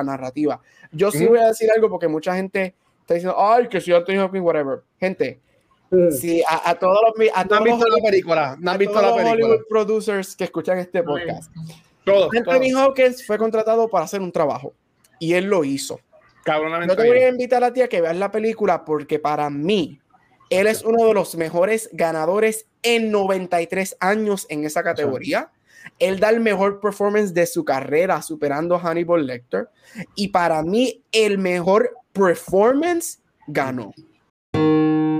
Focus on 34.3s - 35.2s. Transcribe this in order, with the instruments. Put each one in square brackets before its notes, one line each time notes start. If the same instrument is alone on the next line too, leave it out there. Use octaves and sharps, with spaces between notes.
[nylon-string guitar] D#3